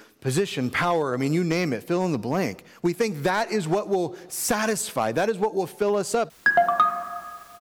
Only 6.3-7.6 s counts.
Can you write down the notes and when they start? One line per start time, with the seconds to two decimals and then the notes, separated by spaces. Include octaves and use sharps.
6.46 G#6
6.57 F5
6.68 D6
6.80 D#6